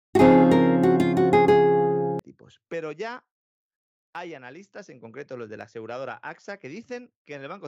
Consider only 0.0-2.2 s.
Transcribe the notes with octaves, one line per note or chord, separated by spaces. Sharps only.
F#4
C#3 F3 C4 D#4 G#4
A#4
F#4
F4
F#4
G#4
G#4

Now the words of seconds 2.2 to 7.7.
tipos. Pero ya hay analistas, en concreto los de la aseguradora AXA, que dicen que en el Banco